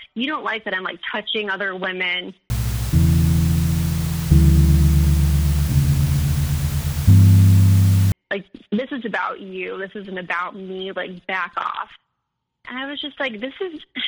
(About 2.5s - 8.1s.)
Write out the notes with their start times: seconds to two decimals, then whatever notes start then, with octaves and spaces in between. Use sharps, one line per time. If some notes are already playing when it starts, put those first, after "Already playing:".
Already playing: B1 A2
2.93 E1 E2 C#3 E3
4.30 D2 C#3 E3 G3
5.69 E1 D2 C#3
7.07 G2 E3 B3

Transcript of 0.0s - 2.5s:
You don't like that I'm like touching other women